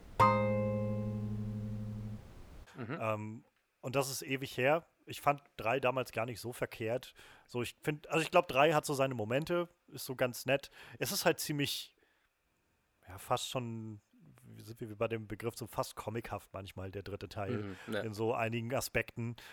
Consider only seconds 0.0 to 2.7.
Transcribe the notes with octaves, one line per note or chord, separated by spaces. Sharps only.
A2 G#3 C5 A#5 C6 D#6